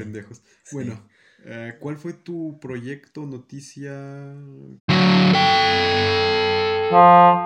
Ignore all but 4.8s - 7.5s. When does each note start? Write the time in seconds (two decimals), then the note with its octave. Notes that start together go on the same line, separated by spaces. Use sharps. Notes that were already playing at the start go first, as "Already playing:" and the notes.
4.89 D3 F#3
5.33 A4 G5
6.93 F3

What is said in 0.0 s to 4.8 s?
pendejos. sí. Bueno, eh, ¿cuál fue tu proyecto, noticia